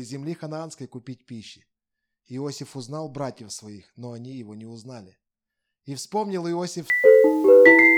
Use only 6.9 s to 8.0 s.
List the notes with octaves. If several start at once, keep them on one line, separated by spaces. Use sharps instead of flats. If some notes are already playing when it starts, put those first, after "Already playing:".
Already playing: B6
A4 C5
D#4
G4 B4
E4 B6
C7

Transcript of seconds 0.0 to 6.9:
из земли ханаанской купить пищи. Иосиф узнал братьев своих, но они его не узнали. И вспомнил Иосиф